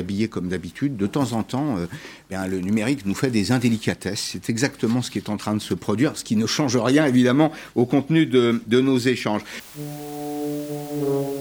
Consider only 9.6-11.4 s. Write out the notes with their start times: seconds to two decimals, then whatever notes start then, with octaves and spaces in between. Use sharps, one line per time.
9.77 D3
10.68 D3
10.98 C#3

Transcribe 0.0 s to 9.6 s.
habillé comme d'habitude. De temps en temps, bien, le numérique nous fait des indélicatesses. C'est exactement ce qui est en train de se produire, ce qui ne change rien évidemment au contenu de, nos échanges.